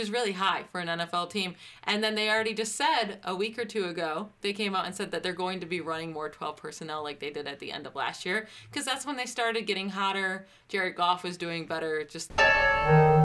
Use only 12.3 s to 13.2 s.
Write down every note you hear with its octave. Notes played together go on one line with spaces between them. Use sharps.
A4 C#5 D5
D#3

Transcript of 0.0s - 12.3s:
is really high for an NFL team. And then they already just said a week or two ago, they came out and said that they're going to be running more 12 personnel like they did at the end of last year, because that's when they started getting hotter. Jared Goff was doing better. Just